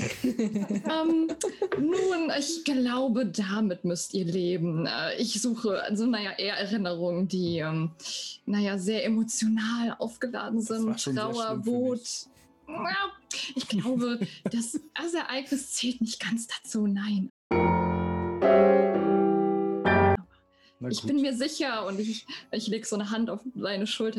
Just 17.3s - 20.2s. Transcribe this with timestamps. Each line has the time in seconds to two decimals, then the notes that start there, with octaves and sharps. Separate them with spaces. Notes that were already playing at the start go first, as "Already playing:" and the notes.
17.51 F1 F3 A#4 C#7
18.42 G3 C#4 F#4 G#4 C5 E5
18.94 E3 G3
19.85 F#1 F#2 G4 G6 A6 D7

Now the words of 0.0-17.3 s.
ähm, nun, ich glaube, damit müsst ihr leben. Äh, Ich suche, also naja, eher Erinnerungen, die, ähm, naja, sehr emotional aufgeladen sind. Trauer, Wut. Ich glaube, das, das Ereignis zählt nicht ganz dazu, nein.